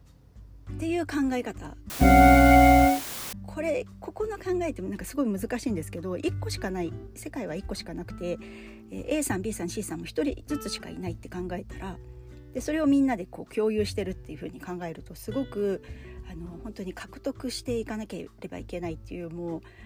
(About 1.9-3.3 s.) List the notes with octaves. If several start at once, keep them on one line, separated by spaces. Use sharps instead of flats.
B1 C4 C#4 F5 F#5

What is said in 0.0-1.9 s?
っていう考え方。